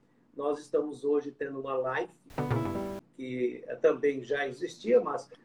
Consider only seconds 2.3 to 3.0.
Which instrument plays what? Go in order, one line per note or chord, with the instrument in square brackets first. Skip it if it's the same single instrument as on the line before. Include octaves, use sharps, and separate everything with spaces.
[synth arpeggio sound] B2 D3 [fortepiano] B3
[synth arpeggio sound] A#2 C#3 [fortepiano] E4
[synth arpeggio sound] G2
[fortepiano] G3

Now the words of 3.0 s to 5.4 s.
que também já existia, mas